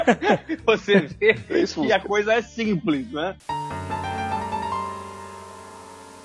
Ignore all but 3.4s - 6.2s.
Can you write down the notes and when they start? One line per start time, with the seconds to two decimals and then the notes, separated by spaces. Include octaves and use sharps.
3.49 D3 A#5
3.70 F#2
3.90 F#2 A5
4.04 G5
4.11 A3
4.18 G5
4.31 G3 A5
4.41 A#5
4.52 G3 A5
4.62 A#5
4.72 G3 C6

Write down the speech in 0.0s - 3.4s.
você vê que a coisa é simples, né?